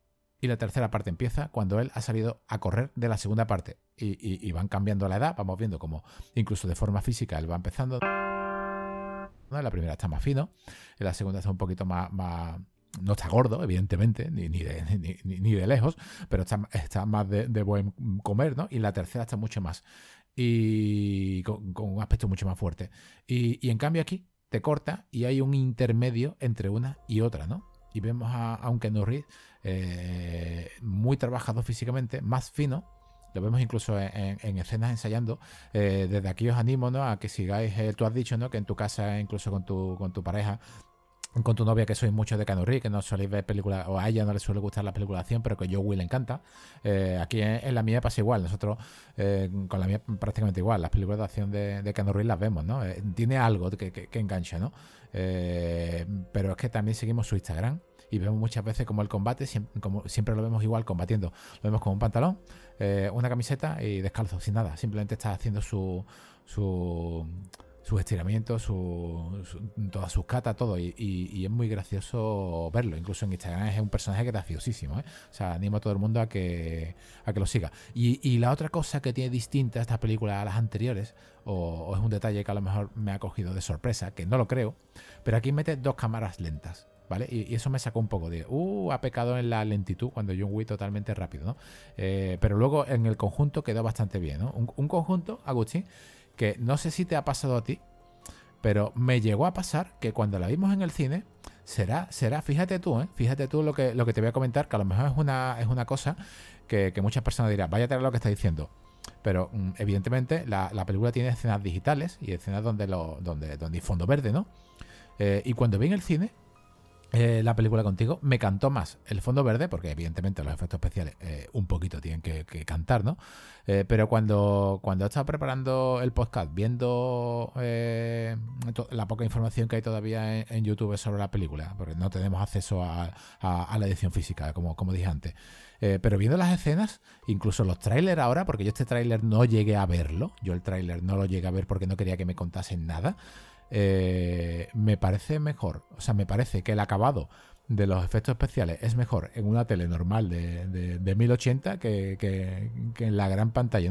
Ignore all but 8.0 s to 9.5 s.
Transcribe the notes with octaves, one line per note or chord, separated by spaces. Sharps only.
G3 F4